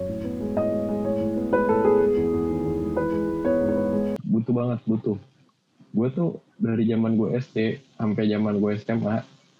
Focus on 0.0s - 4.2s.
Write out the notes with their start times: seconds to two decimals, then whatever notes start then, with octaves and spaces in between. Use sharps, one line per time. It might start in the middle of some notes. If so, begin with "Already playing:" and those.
Already playing: F#2 C#5
0.08 A2
0.24 B3
0.40 G#3
0.56 A2 D#5
0.72 G#3
0.89 G#3
1.04 A2 C#5
1.20 A2
1.36 B3
1.53 G#3 B4
1.68 A2 A4
1.84 B3 G#4
2.00 G#3
2.17 E2
2.33 E2
2.49 D#3
2.65 E2
2.81 G#3
2.96 E3 B4
3.12 G#3
3.29 G#3
3.45 B3 C#5
3.60 G#2
3.69 C#5
3.76 B3
3.93 G#3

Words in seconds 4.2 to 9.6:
butuh banget, butuh. Gue tuh dari zaman gue SD sampai zaman gue SMA,